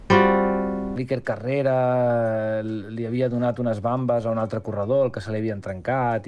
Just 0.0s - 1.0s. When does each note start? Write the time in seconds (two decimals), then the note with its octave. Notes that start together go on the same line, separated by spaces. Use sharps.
0.10 G3 C4 F4 F#4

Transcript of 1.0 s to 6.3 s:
l'Iker Carrera li havia donat unes bambes a un altre corredor, el que se li havien trencat